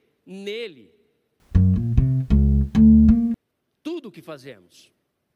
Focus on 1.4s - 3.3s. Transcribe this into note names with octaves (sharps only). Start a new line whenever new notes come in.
F#2
A#2
C3
C#2
D2
A#3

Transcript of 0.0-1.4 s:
nele.